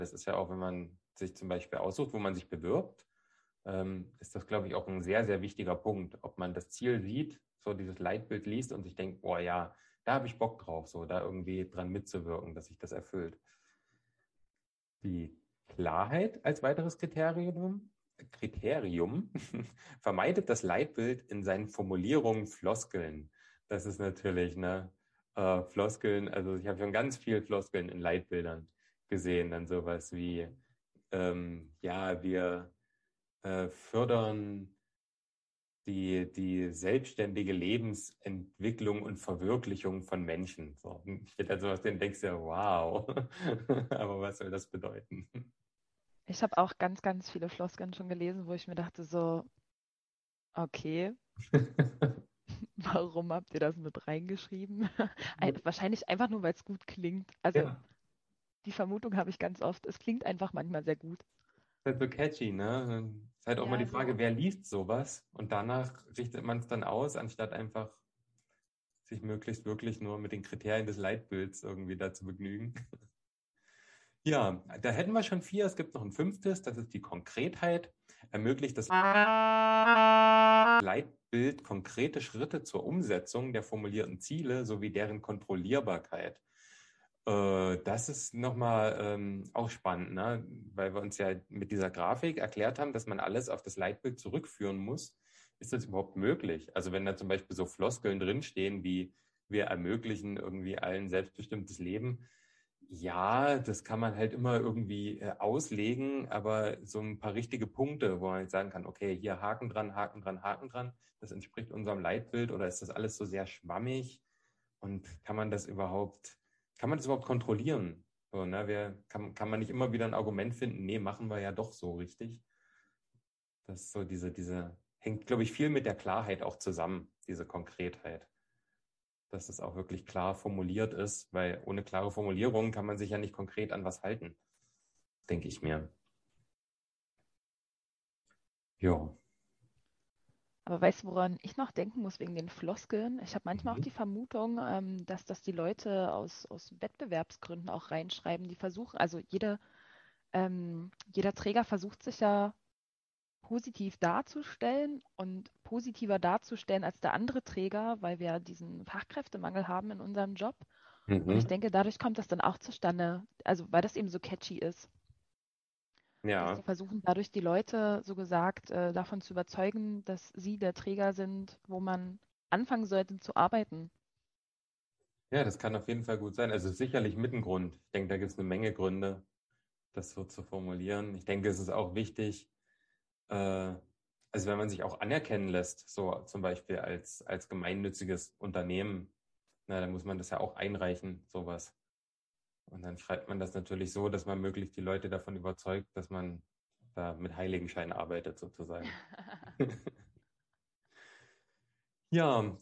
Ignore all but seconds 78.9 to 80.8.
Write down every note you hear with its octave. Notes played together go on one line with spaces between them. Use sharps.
F#3
G3
G#3
A3
A#3
A3
A#3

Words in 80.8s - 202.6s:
Leitbild konkrete Schritte zur Umsetzung der formulierten Ziele sowie deren Kontrollierbarkeit. Äh, das ist nochmal ähm, auch spannend, ne? weil wir uns ja mit dieser Grafik erklärt haben, dass man alles auf das Leitbild zurückführen muss. Ist das überhaupt möglich? Also wenn da zum Beispiel so Floskeln drinstehen wie wir ermöglichen irgendwie allen selbstbestimmtes Leben, ja, das kann man halt immer irgendwie äh, auslegen, aber so ein paar richtige Punkte, wo man jetzt sagen kann, okay, hier Haken dran, Haken dran, Haken dran, das entspricht unserem Leitbild oder ist das alles so sehr schwammig und kann man das überhaupt, kann man das überhaupt kontrollieren? So, ne, wer, kann, kann man nicht immer wieder ein Argument finden, nee, machen wir ja doch so richtig. Das ist so diese, diese, hängt, glaube ich, viel mit der Klarheit auch zusammen, diese Konkretheit dass es auch wirklich klar formuliert ist, weil ohne klare Formulierung kann man sich ja nicht konkret an was halten, denke ich mir. Ja. Aber weißt du, woran ich noch denken muss wegen den Floskeln? Ich habe manchmal mhm. auch die Vermutung, ähm, dass das die Leute aus, aus Wettbewerbsgründen auch reinschreiben. Die versuchen, also jeder, ähm, jeder Träger versucht sich ja positiv darzustellen und positiver darzustellen als der andere Träger, weil wir diesen Fachkräftemangel haben in unserem Job. Mhm. Und ich denke, dadurch kommt das dann auch zustande, also weil das eben so catchy ist. Ja. Dass versuchen dadurch die Leute, so gesagt, äh, davon zu überzeugen, dass sie der Träger sind, wo man anfangen sollte zu arbeiten. Ja, das kann auf jeden Fall gut sein. Also sicherlich mit ein Grund. Ich denke, da gibt es eine Menge Gründe, das so zu formulieren. Ich denke, es ist auch wichtig, äh, also wenn man sich auch anerkennen lässt, so zum Beispiel als, als gemeinnütziges Unternehmen, na, dann muss man das ja auch einreichen, sowas. Und dann schreibt man das natürlich so, dass man möglichst die Leute davon überzeugt, dass man da mit Heiligenschein arbeitet, sozusagen. ja,